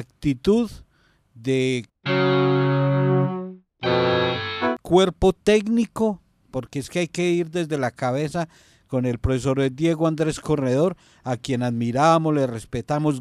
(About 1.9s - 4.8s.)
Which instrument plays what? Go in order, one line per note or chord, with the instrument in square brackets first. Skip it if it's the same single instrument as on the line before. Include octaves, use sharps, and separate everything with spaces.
[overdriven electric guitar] C#3 [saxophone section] F#3
[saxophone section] F2 B2 [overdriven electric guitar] A4 G5
[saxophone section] B3 E4 F#4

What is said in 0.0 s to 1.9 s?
actitud de